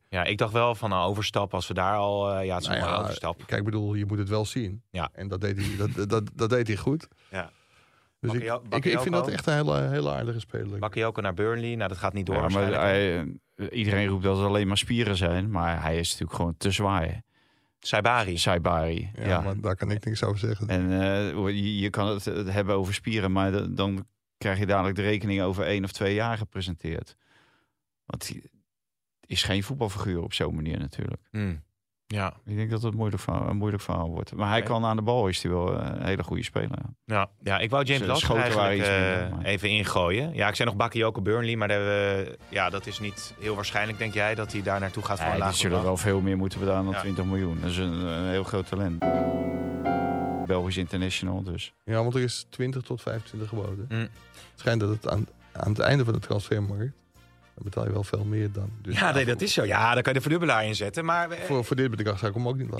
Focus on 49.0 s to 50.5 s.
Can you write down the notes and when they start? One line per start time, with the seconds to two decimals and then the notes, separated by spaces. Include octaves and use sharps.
49.01 F2 C#3 F#3 B3 E5 F#5
49.84 F2 C#3 F#3 B3 F5 G5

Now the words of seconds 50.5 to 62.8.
Belgisch international dus. Ja, want er is 20 tot 25 geboden. Mm. Het schijnt dat het aan, aan het einde van de transfermarkt... dan betaal je wel veel meer dan. Dus Ja, nee, dat is zo. Ja, daar kan je de verdubbelaar in zetten. Maar eh, Voor, voor dit bedrag zou ik hem ook niet laten.